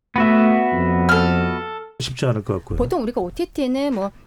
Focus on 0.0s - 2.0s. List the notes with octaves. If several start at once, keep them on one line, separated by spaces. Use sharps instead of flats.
A3 B3 F#4 E5
F2
A4 F6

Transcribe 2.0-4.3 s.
쉽지 않을 것 같고요. 보통 우리가 OTT는 뭐